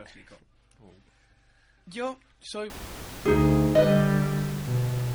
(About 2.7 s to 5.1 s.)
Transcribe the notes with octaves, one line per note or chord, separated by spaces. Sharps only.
D2 D#4 G#4
D3 G3 B4 D#5
B2